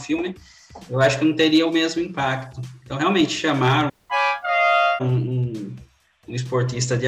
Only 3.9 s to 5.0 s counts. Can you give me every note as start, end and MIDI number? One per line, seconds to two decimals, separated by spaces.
4.11 4.32 73
4.11 4.32 77
4.11 4.32 79
4.11 4.32 80
4.11 4.32 83
4.11 4.32 86
4.45 4.95 73
4.45 4.95 75
4.45 4.95 77